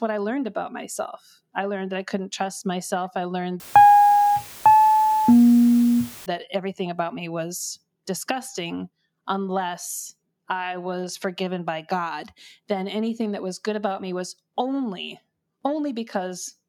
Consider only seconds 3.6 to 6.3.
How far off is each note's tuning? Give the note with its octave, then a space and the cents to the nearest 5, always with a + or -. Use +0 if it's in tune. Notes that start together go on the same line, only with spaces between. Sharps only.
G#5 -20
A5 -30
A#3 +40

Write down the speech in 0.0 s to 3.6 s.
what I learned about myself. I learned that I couldn't trust myself. I learned